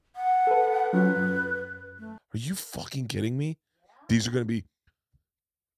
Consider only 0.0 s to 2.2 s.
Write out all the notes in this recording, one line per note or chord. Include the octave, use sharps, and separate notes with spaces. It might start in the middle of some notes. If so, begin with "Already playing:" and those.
F#5
A4 B4
F#3 C#4 F4 B4
F#2
A3